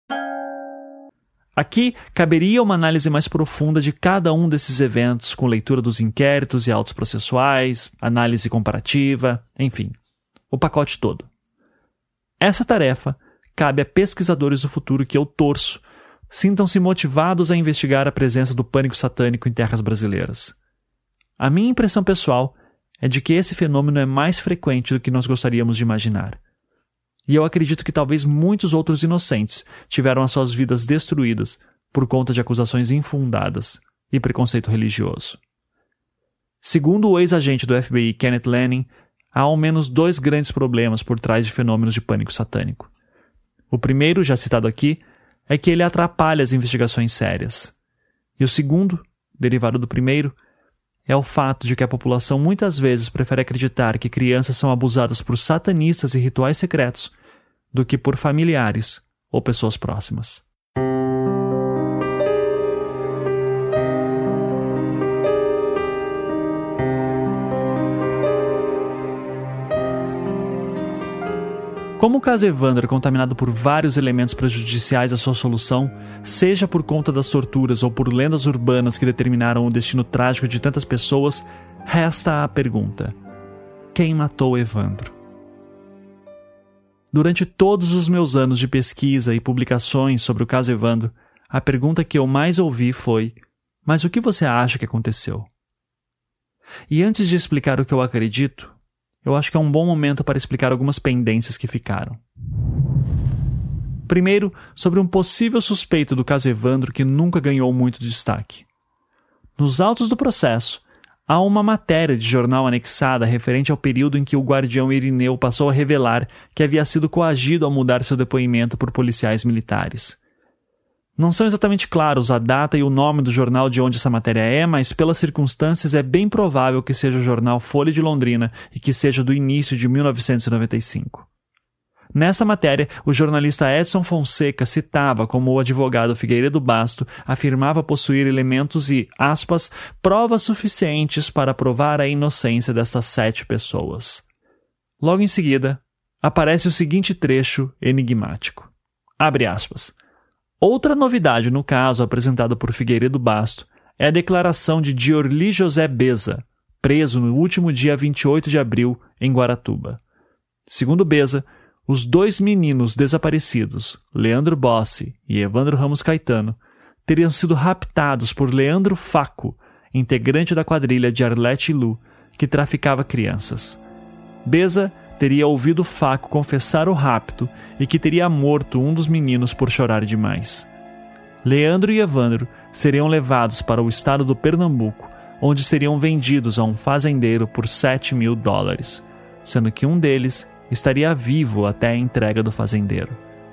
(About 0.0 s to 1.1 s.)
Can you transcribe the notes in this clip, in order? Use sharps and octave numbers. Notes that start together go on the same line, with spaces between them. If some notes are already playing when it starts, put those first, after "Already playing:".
C#4 D#4 F5 G5 G#5